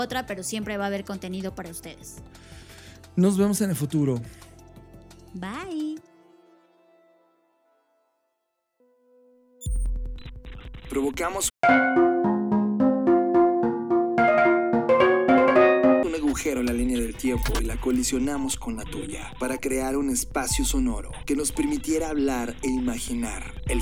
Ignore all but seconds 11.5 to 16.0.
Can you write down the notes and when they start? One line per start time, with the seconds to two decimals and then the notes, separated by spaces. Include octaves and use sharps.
11.63 F5
11.69 C4 F#5
11.96 F4
12.24 G#3
12.52 G#3
12.80 C4
13.07 F4
13.34 F4
13.63 A#3
13.90 F4
14.18 A#3 F5
14.28 D#5
14.38 F5
14.45 F4
14.73 A#3
14.89 C5
15.00 F#4 C#5
15.28 C4 F5
15.38 C5
15.48 C#5
15.56 F#4 D#5
15.83 C4 D#5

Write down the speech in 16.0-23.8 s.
un agujero en la línea del tiempo y la colisionamos con la tuya para crear un espacio sonoro que nos permitiera hablar e imaginar el